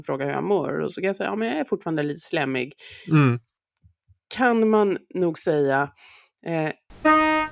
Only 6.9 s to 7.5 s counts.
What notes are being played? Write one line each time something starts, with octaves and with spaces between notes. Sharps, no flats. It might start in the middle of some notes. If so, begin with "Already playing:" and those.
D#4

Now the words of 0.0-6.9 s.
frågar hur jag mår och så kan jag säga ja, men jag är fortfarande lite slemmig. Mm, Kan man nog säga. Eh,